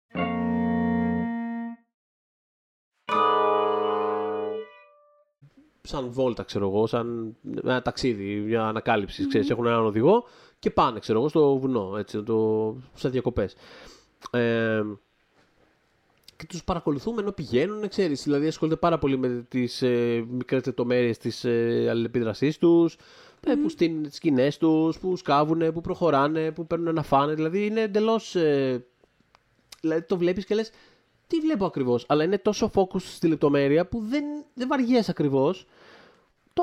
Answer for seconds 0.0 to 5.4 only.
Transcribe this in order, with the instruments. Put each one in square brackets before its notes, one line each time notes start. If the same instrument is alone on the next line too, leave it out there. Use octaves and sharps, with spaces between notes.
[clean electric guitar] F2 C#5 F5 [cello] A#3
[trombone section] G#2 G#3 [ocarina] A4 [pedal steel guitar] B4 [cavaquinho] D5 D#6